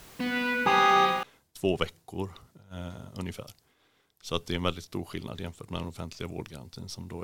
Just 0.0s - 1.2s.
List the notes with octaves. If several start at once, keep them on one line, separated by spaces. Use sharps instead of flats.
B3 B4
F#3 G4 C5 G#5 D#6